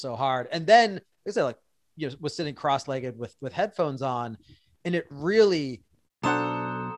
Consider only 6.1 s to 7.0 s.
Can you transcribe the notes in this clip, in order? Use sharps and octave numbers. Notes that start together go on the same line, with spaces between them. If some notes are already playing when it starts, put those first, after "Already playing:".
B1 D4 A4 C5 F#5 A#5 D#6 E7